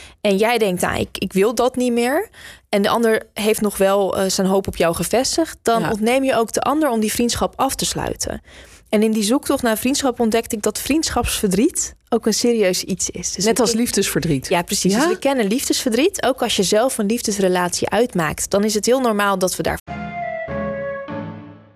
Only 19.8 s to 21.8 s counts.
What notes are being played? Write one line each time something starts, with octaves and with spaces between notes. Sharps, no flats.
D#2 C#3 E3 G#3 F5
F5
E5
D#2 C#3 E3 G#3 C#5
G#2 E3 A3 D4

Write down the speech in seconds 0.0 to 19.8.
en jij denkt, nou, ik, ik wil dat niet meer, en de ander heeft nog wel eh, zijn hoop op jou gevestigd, dan Ja. ontneem je ook de ander om die vriendschap af te sluiten. En in die zoektocht naar vriendschap ontdekte ik dat vriendschapsverdriet ook een serieus iets is. Dus Net ik- als liefdesverdriet. ja, precies. Ja? Dus we kennen liefdesverdriet. Ook als je zelf een liefdesrelatie uitmaakt, dan is het heel normaal dat we daar